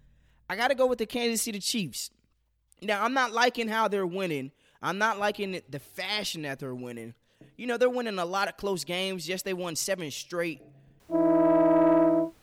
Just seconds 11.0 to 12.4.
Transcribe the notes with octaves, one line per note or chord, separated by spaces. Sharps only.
E3 D#4 E4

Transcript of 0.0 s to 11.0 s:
I got to go with the Kansas City Chiefs. Now, I'm not liking how they're winning I'm not liking the fashion that they're winning. You know, they're winning a lot of close games. Yes, they won seven straight.